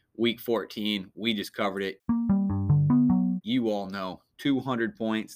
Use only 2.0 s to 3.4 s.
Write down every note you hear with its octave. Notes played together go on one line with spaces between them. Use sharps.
A#3
G3
G2
D3
B3
F#3